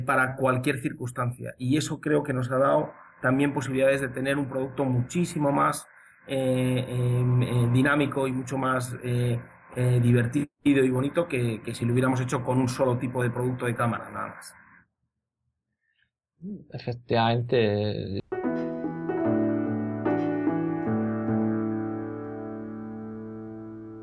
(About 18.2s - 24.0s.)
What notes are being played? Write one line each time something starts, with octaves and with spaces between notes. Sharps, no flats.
F#4
E3 B3 E4
E3
F#4
E4
A2 D4
A2
E3 D4 F#4
E3
A2
A2